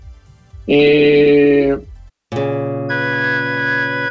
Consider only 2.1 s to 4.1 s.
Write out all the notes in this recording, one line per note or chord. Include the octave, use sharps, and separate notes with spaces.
A#2 C#3
B4 G#6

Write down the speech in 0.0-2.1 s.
Eh,